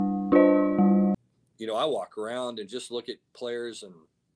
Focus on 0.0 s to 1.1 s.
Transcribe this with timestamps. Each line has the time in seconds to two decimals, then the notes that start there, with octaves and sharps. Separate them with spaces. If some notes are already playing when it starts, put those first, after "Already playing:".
Already playing: G3 D4
0.32 D4 F4 C5 D#5
0.79 G3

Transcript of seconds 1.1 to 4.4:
you know, I walk around and just look at players and